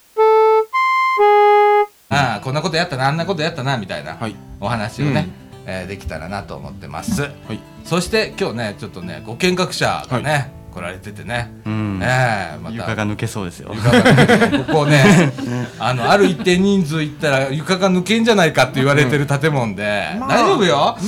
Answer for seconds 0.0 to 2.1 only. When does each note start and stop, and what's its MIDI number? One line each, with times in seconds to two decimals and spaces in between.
0.18 0.59 69
0.74 1.17 84
1.19 1.81 68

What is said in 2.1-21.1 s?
ああこんなことやったなあんなことやったなみたいな、はい。お話をね、うん。えーできたらなと思ってます、はい。そして今日ねちょっとねご見学者がね、来られててね、うん。えーまた。床が抜けそうですよ。床が抜けここねあのある一定人数いったら床が抜けんじゃないかって言われてる建物で、まあ大丈夫よ？